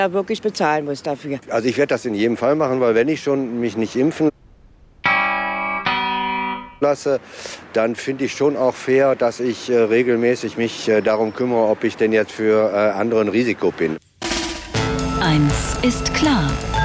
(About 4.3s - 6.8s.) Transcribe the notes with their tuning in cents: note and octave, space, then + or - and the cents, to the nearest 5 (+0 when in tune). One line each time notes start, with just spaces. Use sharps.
G3 +0 C#4 -10 E4 -25
G3 -35 B3 +15